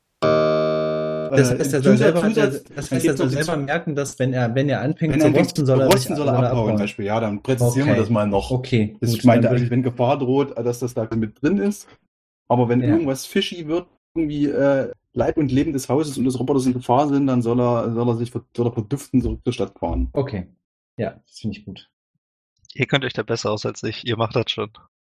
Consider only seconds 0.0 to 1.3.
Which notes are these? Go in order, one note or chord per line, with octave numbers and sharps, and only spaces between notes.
D#2